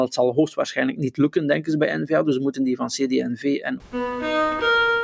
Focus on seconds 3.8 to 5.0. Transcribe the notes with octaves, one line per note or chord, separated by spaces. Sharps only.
B3
D#4
A#4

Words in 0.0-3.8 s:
Dat zal hoogstwaarschijnlijk niet lukken, denken ze bij N-VA, dus moeten die van CD&V en